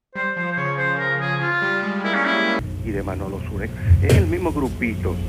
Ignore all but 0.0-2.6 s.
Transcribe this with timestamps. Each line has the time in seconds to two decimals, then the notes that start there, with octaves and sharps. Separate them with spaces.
0.15 G3 C5
0.37 F3 C5
0.52 C5
0.57 C#3 C#5
0.78 C#3 C5
0.99 A#4
1.20 G#4
1.41 F3 F4
1.62 G3
1.83 G#3
2.04 A#3 E4
2.14 C#4
2.25 C#4 E4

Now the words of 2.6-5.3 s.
y de Manolo Surek. Es el mismo grupito.